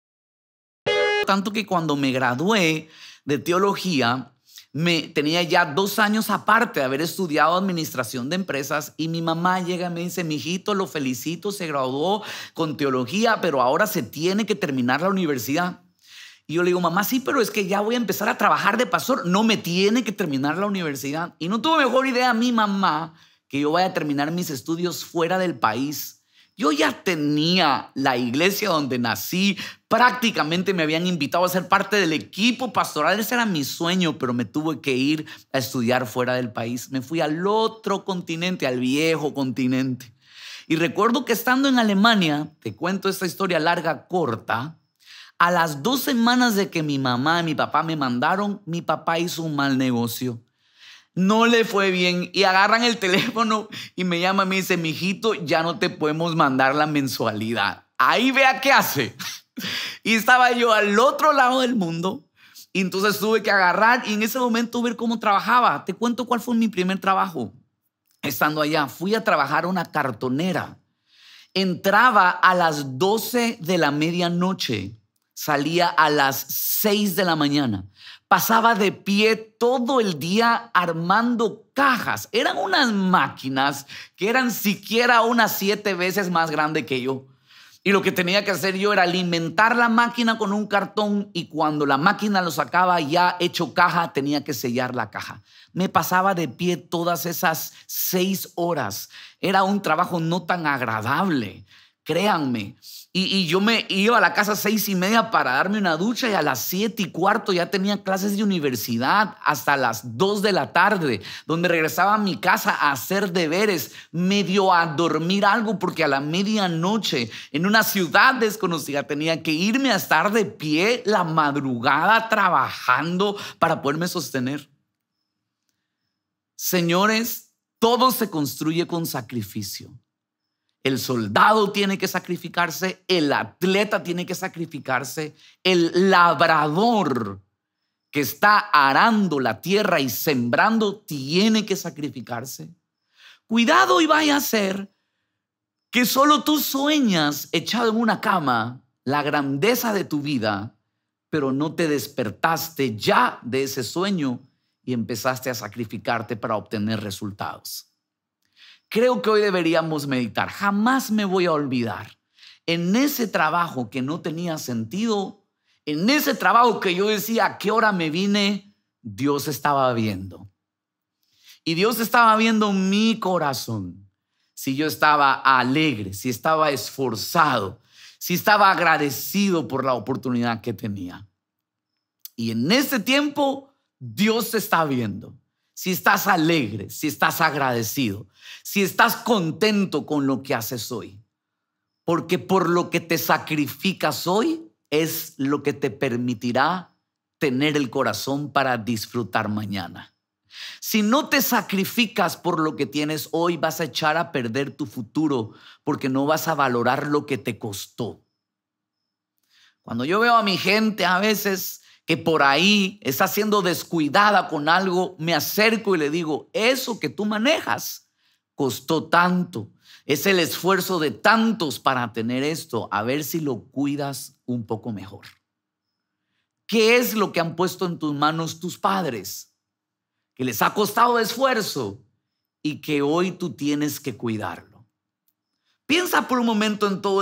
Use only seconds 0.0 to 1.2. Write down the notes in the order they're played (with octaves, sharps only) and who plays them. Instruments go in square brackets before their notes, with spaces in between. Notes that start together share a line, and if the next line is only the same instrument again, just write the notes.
[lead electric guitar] G#4 [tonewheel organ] B4 D5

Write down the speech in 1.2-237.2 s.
tanto que cuando me gradué de teología, me tenía ya dos años aparte de haber estudiado administración de empresas y mi mamá llega y me dice, mijito, lo felicito, se graduó con teología, pero ahora se tiene que terminar la universidad. Y yo le digo, mamá, sí, pero es que ya voy a empezar a trabajar de pastor, no me tiene que terminar la universidad. Y no tuvo mejor idea mi mamá que yo vaya a terminar mis estudios fuera del país yo ya tenía la iglesia donde nací, prácticamente me habían invitado a ser parte del equipo pastoral, ese era mi sueño, pero me tuve que ir a estudiar fuera del país. Me fui al otro continente, al viejo continente. Y recuerdo que estando en Alemania, te cuento esta historia larga, corta, a las dos semanas de que mi mamá y mi papá me mandaron, mi papá hizo un mal negocio no le fue bien y agarran el teléfono y me llama y me dice, mijito, ya no te podemos mandar la mensualidad. Ahí vea qué hace. Y estaba yo al otro lado del mundo entonces tuve que agarrar y en ese momento ver cómo trabajaba. Te cuento cuál fue mi primer trabajo. Estando allá, fui a trabajar una cartonera. Entraba a las 12 de la medianoche, salía a las 6 de la mañana pasaba de pie todo el día armando cajas. Eran unas máquinas que eran siquiera unas siete veces más grande que yo. Y lo que tenía que hacer yo era alimentar la máquina con un cartón y cuando la máquina lo sacaba ya hecho caja, tenía que sellar la caja. Me pasaba de pie todas esas seis horas. Era un trabajo no tan agradable, créanme. Y, yo me iba a la casa a seis y media para darme una ducha y a las siete y cuarto ya tenía clases de universidad hasta las dos de la tarde, donde regresaba a mi casa a hacer deberes, medio a dormir algo, porque a la medianoche en una ciudad desconocida tenía que irme a estar de pie la madrugada trabajando para poderme sostener. Señores, todo se construye con sacrificio. El soldado tiene que sacrificarse, el atleta tiene que sacrificarse, el labrador que está arando la tierra y sembrando tiene que sacrificarse. Cuidado y vaya a ser que solo tú sueñas echado en una cama la grandeza de tu vida, pero no te despertaste ya de ese sueño y empezaste a sacrificarte para obtener resultados creo que hoy deberíamos meditar. Jamás me voy a olvidar. En ese trabajo que no tenía sentido, en ese trabajo que yo decía, ¿a qué hora me vine? Dios estaba viendo. Y Dios estaba viendo mi corazón. Si yo estaba alegre, si estaba esforzado, si estaba agradecido por la oportunidad que tenía. Y en ese tiempo, Dios está viendo si estás alegre, si estás agradecido, si estás contento con lo que haces hoy. Porque por lo que te sacrificas hoy es lo que te permitirá tener el corazón para disfrutar mañana. Si no te sacrificas por lo que tienes hoy, vas a echar a perder tu futuro porque no vas a valorar lo que te costó. Cuando yo veo a mi gente a veces que por ahí está siendo descuidada con algo, me acerco y le digo, eso que tú manejas costó tanto, es el esfuerzo de tantos para tener esto, a ver si lo cuidas un poco mejor. ¿Qué es lo que han puesto en tus manos tus padres? Que les ha costado esfuerzo y que hoy tú tienes que cuidarlo. Piensa por un momento en todo